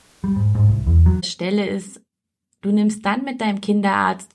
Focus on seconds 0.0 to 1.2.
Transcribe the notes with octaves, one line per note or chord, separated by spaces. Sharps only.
G3
G#2
G#2
C2
E2
F#3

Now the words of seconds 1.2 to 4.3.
Stelle ist, du nimmst dann mit deinem Kinderarzt